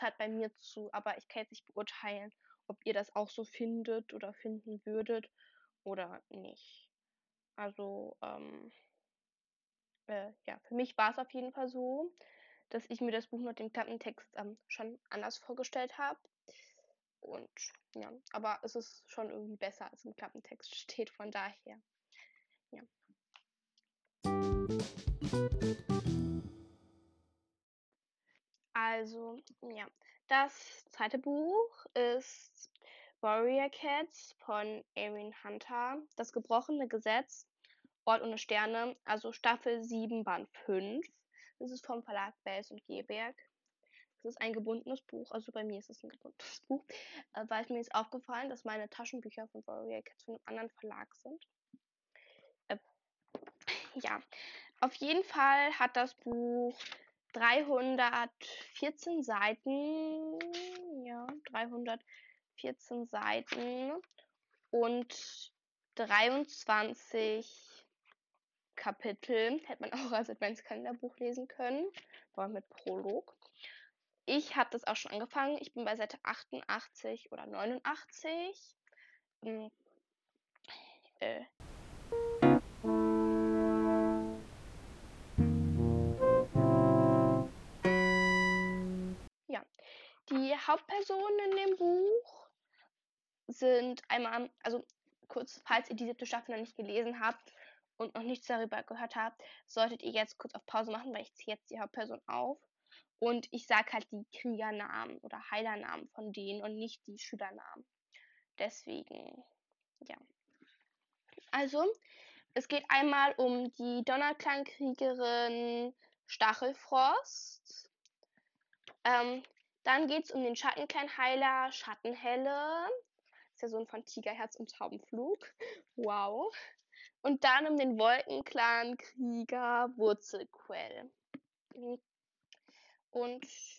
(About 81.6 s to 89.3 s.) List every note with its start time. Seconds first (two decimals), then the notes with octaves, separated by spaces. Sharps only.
82.12 A#4
82.42 C#3 B3 C#4 D#4 F4
82.85 A3 E4
85.38 F2 D#3 A#3
85.77 A#2
86.19 A#1 B2 C5
86.55 A#2 C#3 F#3 C4 E4
87.85 F#3 B5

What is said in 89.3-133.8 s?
ja. Die Hauptpersonen in dem Buch sind einmal, also kurz, falls ihr die siebte Staffel noch nicht gelesen habt und noch nichts darüber gehört habt, solltet ihr jetzt kurz auf Pause machen, weil ich ziehe jetzt die Hauptperson auf. Und ich sage halt die Kriegernamen oder Heilernamen von denen und nicht die Schülernamen. Deswegen, ja. Also, es geht einmal um die Donnerklangkriegerin Stachelfrost. Ähm, dann geht es um den Schattenkleinheiler Schattenhelle. Ist der Sohn von Tigerherz und Taubenflug. Wow. Und dann um den Wolkenclan-Krieger Wurzelquell. Und